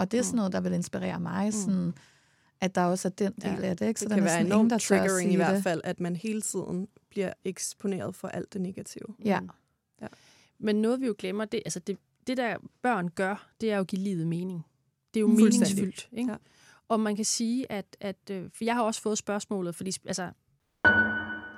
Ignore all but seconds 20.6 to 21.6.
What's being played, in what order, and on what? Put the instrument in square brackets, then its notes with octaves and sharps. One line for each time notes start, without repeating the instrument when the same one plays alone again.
[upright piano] F#6